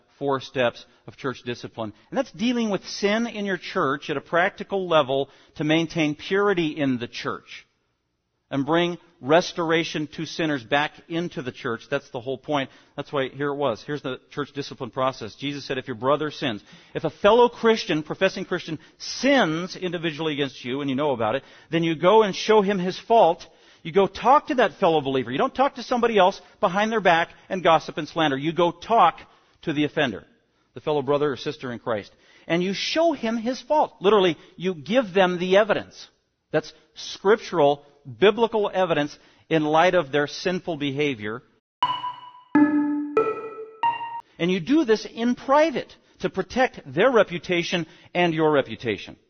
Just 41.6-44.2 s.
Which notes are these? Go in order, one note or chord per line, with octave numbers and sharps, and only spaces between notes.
B5
D4
A4
A#5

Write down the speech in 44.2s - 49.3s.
And you do this in private to protect their reputation and your reputation.